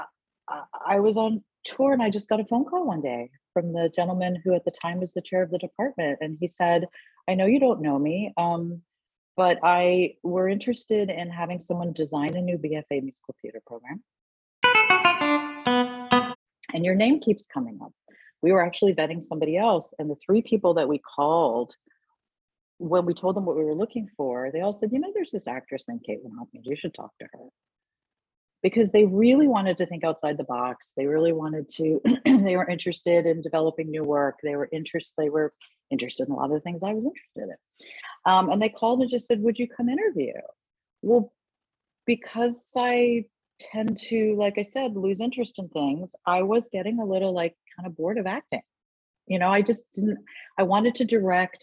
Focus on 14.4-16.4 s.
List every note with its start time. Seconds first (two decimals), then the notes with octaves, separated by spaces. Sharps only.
14.64 B4
14.75 A4
14.90 F#4
15.05 F4
15.21 D4
15.67 B3
16.12 B3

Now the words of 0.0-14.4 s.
I, I was on tour and I just got a phone call one day from the gentleman who at the time was the chair of the department. And he said, I know you don't know me, um, but I were interested in having someone design a new BFA musical theater program.